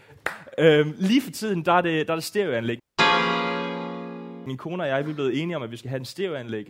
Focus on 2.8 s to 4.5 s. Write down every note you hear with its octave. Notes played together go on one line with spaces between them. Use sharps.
F3 A#3 C#4 G#4 B4 C#5